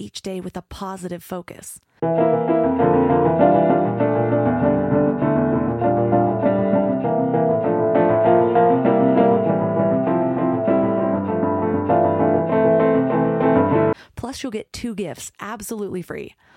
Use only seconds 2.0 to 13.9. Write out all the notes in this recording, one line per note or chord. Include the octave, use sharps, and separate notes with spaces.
E3
A#3 E4
E3
A#3 E4
F2
D3 F3 A#3
F2
D3 F3 A#3
E3
G3 D4 F4
E3
G3 D4 F4
A#2
A3 D4
A#2
A3 D4
E2
D3 G3 D4
E2
D3 G3 D4
E2
D3 A3 E4
E2
D3 A3 E4
A#2
G3 D4 F4
A#2
G3 D4 F4
A2
G3 D4
A2
G3 D4
C3
E3 A#3
C3
E3 A#3
A2
F3 A3 D4
A2
F3 A3 D4
A2
F3 A#3 F4
A2
F3 A#3 F4
C3
G3 A#3 E4
C3
G3 A#3 E4
A2
E3 G3
A2
E3 G3
C3
F3 C4 E4
C3
F3 C4 E4
A2
G3 C4 E4
A2
G3 C4 E4
G2
F3 A3
G2
F3 A3
G2
E3 A3 D4 F4
G2
E3 A3 D4 F4
E3
A3 C4
E3
A3 C4
C3
E3 A3 C4
C3
E3 A3 C4
G2
D3 A3 E4